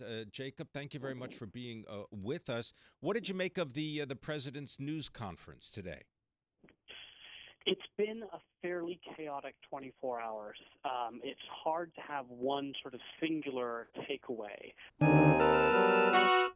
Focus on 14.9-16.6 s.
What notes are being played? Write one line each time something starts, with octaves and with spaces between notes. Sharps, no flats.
D#2 D3 D#3 C4 D4 D#4 G#5
A#4 B4 A5 E6 F6
F#3 G3 B3
F#4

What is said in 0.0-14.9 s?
Uh, Jacob, thank you very much for being uh, with us. What did you make of the uh, the president's news conference today? It's been a fairly chaotic 24 hours. Um, it's hard to have one sort of singular takeaway